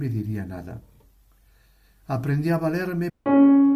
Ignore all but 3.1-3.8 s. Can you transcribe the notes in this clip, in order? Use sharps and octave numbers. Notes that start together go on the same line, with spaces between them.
C#4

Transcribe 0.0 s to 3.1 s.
me diría nada. Aprendí a valerme